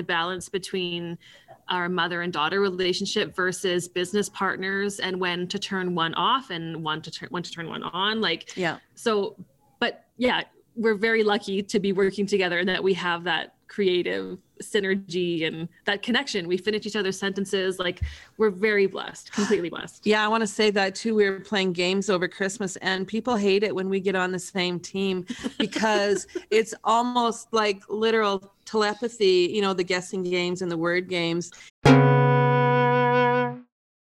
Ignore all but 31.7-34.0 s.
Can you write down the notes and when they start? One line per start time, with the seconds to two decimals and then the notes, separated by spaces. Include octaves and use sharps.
31.85 C#3 B3 C4 A#4 G#5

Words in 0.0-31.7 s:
balance between our mother and daughter relationship versus business partners and when to turn one off and one to turn when to turn one on like Yeah. so but yeah we're very lucky to be working together and that we have that creative synergy and that connection we finish each other's sentences like we're very blessed completely blessed Yeah, I want to say that too. We were playing games over Christmas, and people hate it when we get on the same team because it's almost like literal telepathy, you know, the guessing games and the word games.